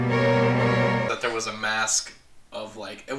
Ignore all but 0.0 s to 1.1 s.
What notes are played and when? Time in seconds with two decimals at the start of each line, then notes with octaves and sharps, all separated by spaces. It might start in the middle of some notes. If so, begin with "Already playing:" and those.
Already playing: B2 G3 A#3
0.11 A#4 C#5
0.56 A#4 C#5